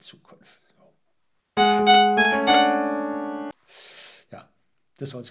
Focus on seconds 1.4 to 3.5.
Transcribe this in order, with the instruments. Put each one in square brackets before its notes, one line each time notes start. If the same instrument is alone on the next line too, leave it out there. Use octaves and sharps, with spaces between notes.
[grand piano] G#3 [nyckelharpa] F#5
[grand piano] G#3
[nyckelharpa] F#5
[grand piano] A3 [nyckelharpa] G#5
[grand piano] C#4
[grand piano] D4 [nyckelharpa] F#5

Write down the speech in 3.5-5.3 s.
Ja, das soll es